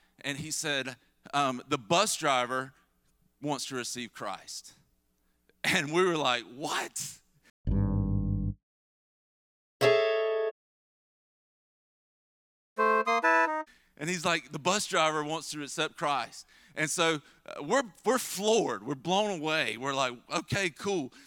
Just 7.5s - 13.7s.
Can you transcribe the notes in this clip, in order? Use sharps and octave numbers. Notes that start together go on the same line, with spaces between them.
G#1 G2
G#4 A4 C#5 D#5 E5
A3 C5
A#3 C6 D#6
E4 B4 A5
D#4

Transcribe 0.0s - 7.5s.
And he said, um, the bus driver wants to receive Christ. And we were like, what?